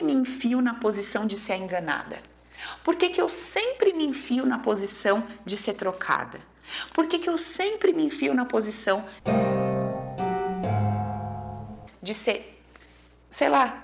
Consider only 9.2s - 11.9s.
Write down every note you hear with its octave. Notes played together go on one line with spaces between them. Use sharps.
C3 D#3 G3 A3 D#5 F5
F#3 G4
D2 G#2 F5